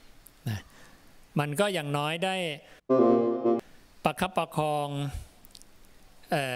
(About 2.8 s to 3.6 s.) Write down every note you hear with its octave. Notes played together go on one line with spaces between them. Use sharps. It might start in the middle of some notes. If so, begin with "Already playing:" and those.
C3
A#2
A#2